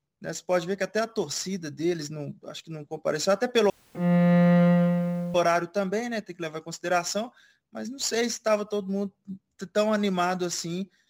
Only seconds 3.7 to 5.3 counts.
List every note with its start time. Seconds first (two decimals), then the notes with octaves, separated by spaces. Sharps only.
3.98 F3